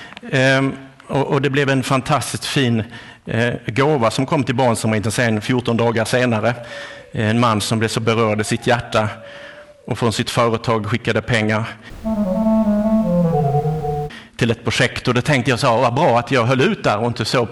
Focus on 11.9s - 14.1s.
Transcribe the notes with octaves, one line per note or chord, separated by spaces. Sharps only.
A3
G#3
F#3
A3
A3
G#3
A3
F3
E3
D3
C#3
D3
D#3
D3